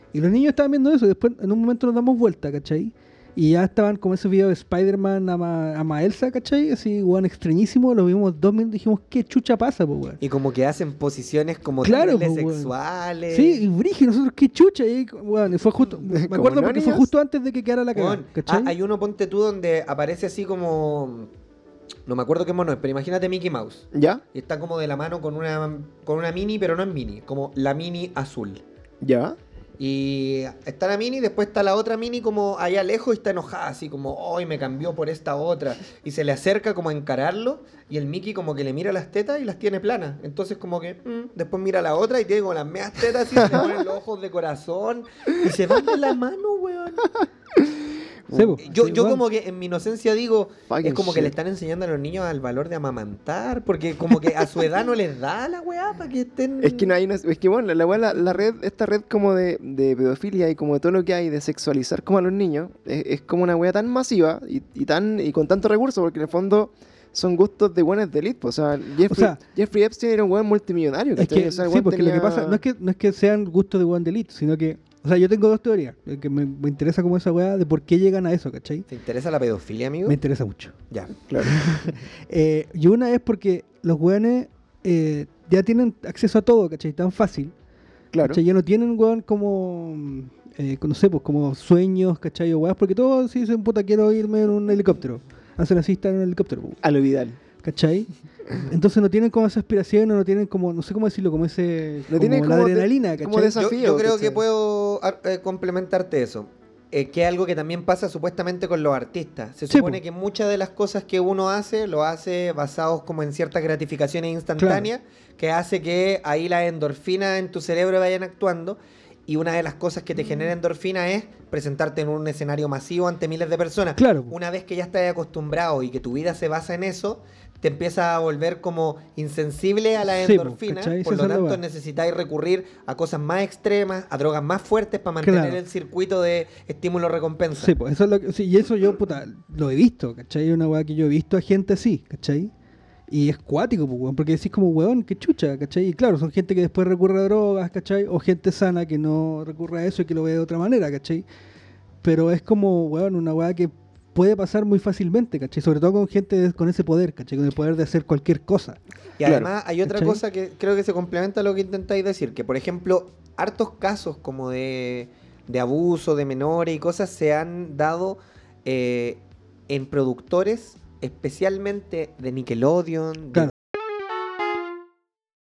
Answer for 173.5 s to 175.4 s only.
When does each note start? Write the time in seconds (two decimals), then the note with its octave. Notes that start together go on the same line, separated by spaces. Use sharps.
173.74 G#4
173.80 A4
173.89 G#4
173.99 G4
174.09 F#4 A4
174.39 F4 G#4
174.54 F4